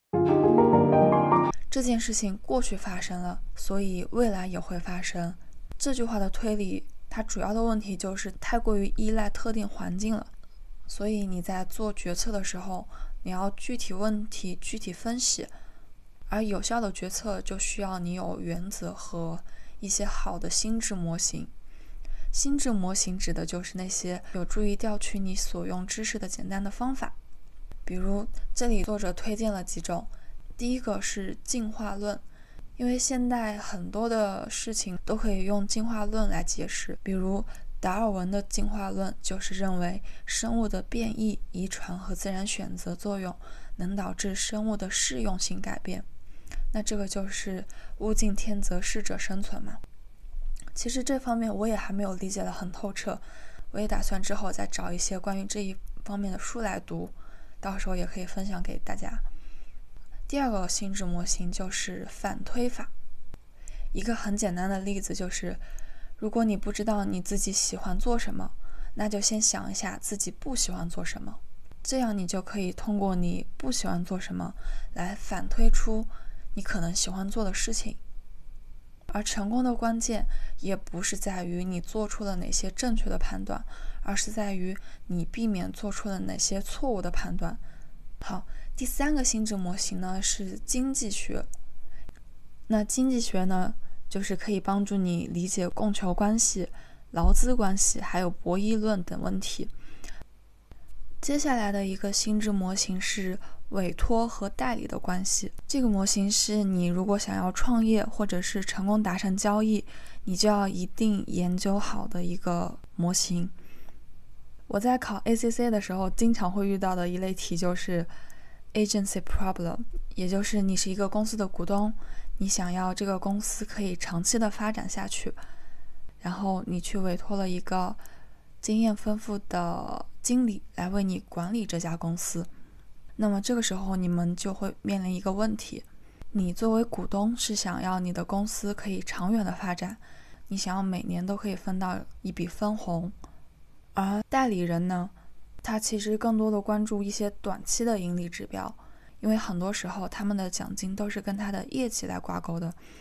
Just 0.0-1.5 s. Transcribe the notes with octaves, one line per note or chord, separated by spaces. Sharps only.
D3 F4 G#4
D#4 G4
A#3 F4 G#4
G4 A#4
D3 A#4 D5
D#5 G5
D3
G#5 C6
F3 A#5 D6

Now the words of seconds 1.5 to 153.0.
这件事情过去发生了，所以未来也会发生。这句话的推理，它主要的问题就是太过于依赖特定环境了。所以你在做决策的时候，你要具体问题具体分析，而有效的决策就需要你有原则和一些好的心智模型。心智模型指的就是那些有助于调取你所用知识的简单的方法。比如这里作者推荐了几种，第一个是进化论，因为现代很多的事情都可以用进化论来解释，比如。达尔文的进化论就是认为生物的变异、遗传和自然选择作用能导致生物的适用性改变。那这个就是物竞天择，适者生存嘛。其实这方面我也还没有理解的很透彻，我也打算之后再找一些关于这一方面的书来读，到时候也可以分享给大家。第二个心智模型就是反推法，一个很简单的例子就是。如果你不知道你自己喜欢做什么，那就先想一下自己不喜欢做什么，这样你就可以通过你不喜欢做什么来反推出你可能喜欢做的事情。而成功的关键也不是在于你做出了哪些正确的判断，而是在于你避免做出了哪些错误的判断。好，第三个心智模型呢是经济学。那经济学呢？就是可以帮助你理解供求关系、劳资关系，还有博弈论等问题。接下来的一个心智模型是委托和代理的关系。这个模型是你如果想要创业或者是成功达成交易，你就要一定研究好的一个模型。我在考 ACC 的时候，经常会遇到的一类题就是 agency problem，也就是你是一个公司的股东。你想要这个公司可以长期的发展下去，然后你去委托了一个经验丰富的经理来为你管理这家公司，那么这个时候你们就会面临一个问题：你作为股东是想要你的公司可以长远的发展，你想要每年都可以分到一笔分红，而代理人呢，他其实更多的关注一些短期的盈利指标。因为很多时候，他们的奖金都是跟他的业绩来挂钩的，